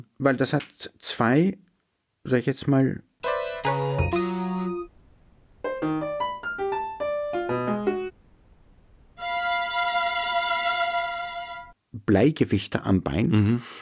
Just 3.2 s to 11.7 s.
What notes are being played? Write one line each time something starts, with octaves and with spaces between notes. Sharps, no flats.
B4 C5 D5 E5
C#3 G#4 B4 C#5 A#5
B1 F2 D#7
F#3 F4 D#6
C5
D#3
D5
B5
F6
G4
A5
D5
F4
B2
G#3
F#4
F5 B5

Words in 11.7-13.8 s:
Bleigewichte am Bein.